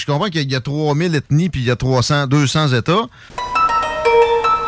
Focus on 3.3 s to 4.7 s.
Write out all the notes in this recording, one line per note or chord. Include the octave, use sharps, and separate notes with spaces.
B5
E6
A#5
D#5
A#4
A5
E6